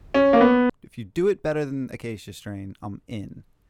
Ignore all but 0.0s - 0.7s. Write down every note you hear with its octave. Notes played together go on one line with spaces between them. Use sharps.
C#4
A#3
B3